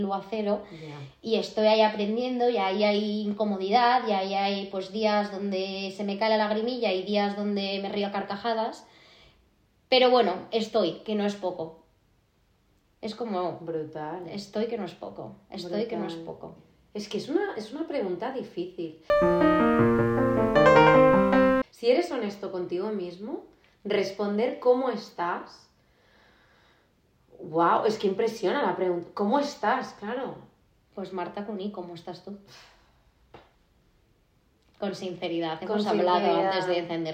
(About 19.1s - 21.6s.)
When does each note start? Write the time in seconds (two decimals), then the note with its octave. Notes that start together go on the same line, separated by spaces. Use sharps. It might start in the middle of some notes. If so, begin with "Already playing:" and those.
Already playing: D5
19.21 F3
19.41 D#4
19.60 A#3
19.79 A#2
19.99 A#2
20.17 C4
20.37 A3
20.55 D#3 D5
20.66 C5
20.75 D#3 A#4
20.87 C5
20.94 C4
21.13 G3
21.33 C4